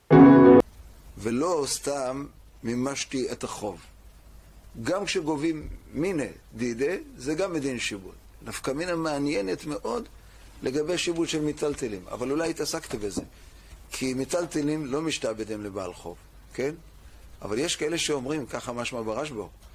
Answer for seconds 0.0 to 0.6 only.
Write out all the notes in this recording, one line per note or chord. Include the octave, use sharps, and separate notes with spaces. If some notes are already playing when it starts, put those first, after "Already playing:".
C#3 E3 B3 F#4
B3 F#4